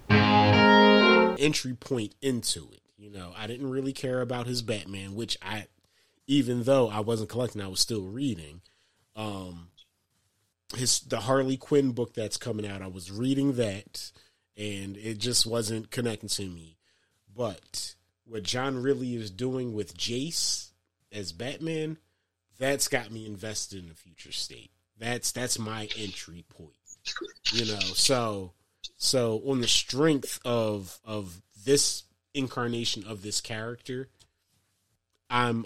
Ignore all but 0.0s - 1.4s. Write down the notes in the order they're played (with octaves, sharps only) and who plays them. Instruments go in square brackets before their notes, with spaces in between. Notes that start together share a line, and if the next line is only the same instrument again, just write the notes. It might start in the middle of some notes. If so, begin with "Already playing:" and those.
[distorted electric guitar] G#2 [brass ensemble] G#3 C4 G#4
[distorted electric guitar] A#4
[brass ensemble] F#3 A3 C4